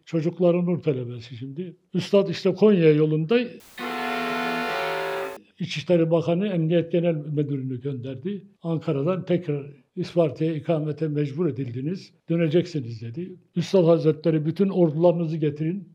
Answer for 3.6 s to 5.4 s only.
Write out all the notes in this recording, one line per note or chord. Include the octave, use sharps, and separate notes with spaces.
B3 F4 F#4 G#4 A4
C#4 G4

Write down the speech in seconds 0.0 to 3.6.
Çocukların nur talebesi şimdi. Üstad işte Konya yolunda